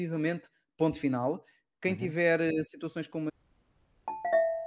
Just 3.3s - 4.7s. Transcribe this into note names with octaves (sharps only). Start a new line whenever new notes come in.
A5
F5
E5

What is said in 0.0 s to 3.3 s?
vivamente, ponto final, quem uhum. tiver uh, situações como